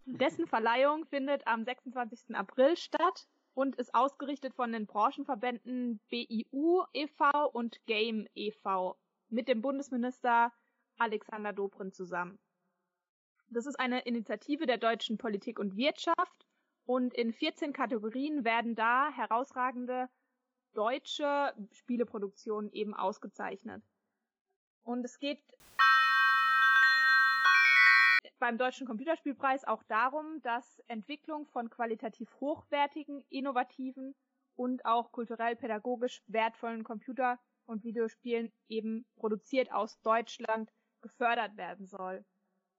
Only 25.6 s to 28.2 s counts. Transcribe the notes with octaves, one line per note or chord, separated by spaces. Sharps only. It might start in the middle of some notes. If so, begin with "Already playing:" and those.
C#6 E6 G6 A#6
G6
G6
A#6
C#6 F#6
D7
C#7
B6
A#6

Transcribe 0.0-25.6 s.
Dessen Verleihung findet am 26. April statt und ist ausgerichtet von den Branchenverbänden BIU e.V. und Game e.V. mit dem Bundesminister Alexander Dobrindt zusammen. Das ist eine Initiative der deutschen Politik und Wirtschaft und in 14 Kategorien werden da herausragende deutsche Spieleproduktionen eben ausgezeichnet. Und es geht